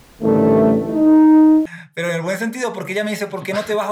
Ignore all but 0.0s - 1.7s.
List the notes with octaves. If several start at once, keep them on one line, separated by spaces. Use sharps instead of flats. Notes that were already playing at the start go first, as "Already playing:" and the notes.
A1 D3 D#3 G3 A3
D#4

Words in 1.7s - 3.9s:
pero en el buen sentido, porque ella me dice, ¿por qué no te vas a